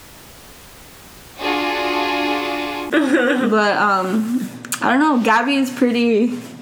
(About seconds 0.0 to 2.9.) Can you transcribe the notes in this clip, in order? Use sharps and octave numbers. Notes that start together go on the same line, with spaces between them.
D4 F4 F#4 G#4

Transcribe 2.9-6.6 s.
but um, I don't know. Gabby is pretty.